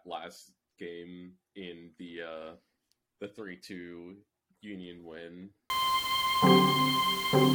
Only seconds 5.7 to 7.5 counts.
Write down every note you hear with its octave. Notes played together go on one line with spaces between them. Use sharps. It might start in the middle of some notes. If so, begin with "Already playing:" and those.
Already playing: C6
D3 F#3 C4 G4
D3 F#3 C4 G4